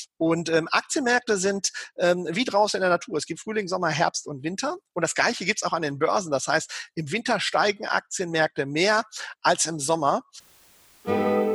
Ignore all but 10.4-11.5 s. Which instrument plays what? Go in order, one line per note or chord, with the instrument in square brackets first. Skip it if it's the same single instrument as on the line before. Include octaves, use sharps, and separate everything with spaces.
[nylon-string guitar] G#3 D#4 G4 [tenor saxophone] B3 [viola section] A4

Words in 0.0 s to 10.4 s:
Und ähm, Aktienmärkte sind ähm, wie draußen in der Natur. Es gibt Frühling, Sommer, Herbst und Winter. Und das Gleiche gibt's auch an den Börsen. Das heißt, im Winter steigen Aktienmärkte mehr als im Sommer.